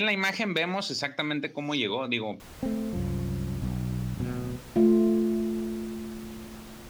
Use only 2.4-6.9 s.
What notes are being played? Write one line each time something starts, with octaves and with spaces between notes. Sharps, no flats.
A3 C4
C2 F#2 F3
B1
D1 B2
A3 F4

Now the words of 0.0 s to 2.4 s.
en la imagen vemos exactamente cómo llegó, digo,